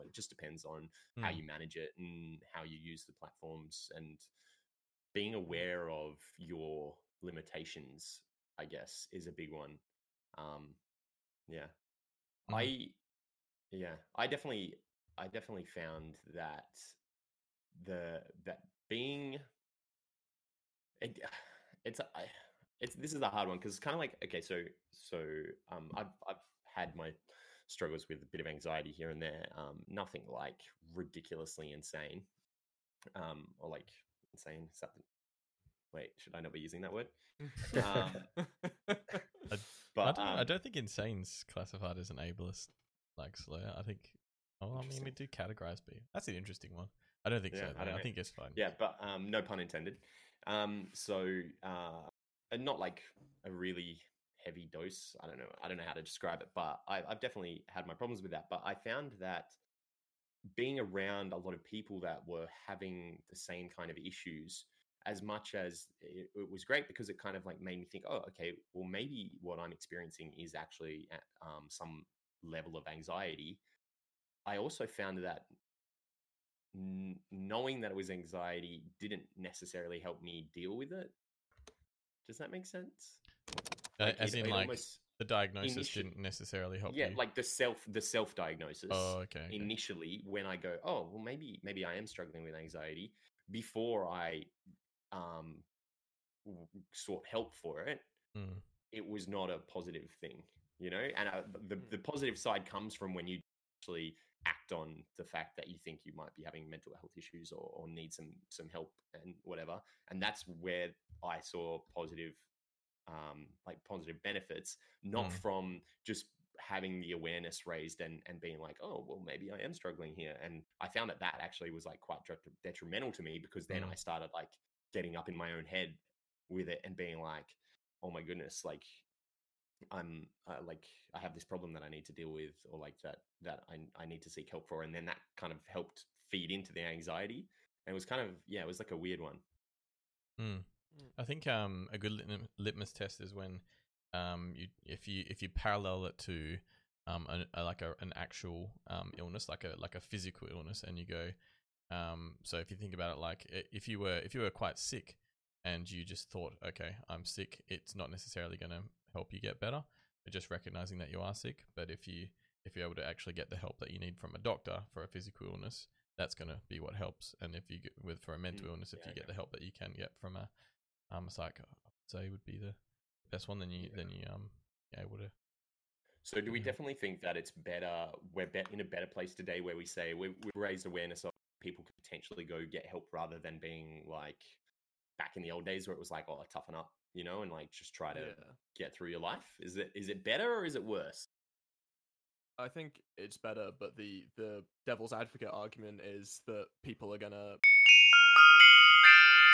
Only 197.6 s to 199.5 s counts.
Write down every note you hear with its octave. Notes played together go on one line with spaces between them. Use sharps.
C#7
D#7 F7
F6
D#6 F6
C7 C#7 F#7
G6 A6 C7 D7 E7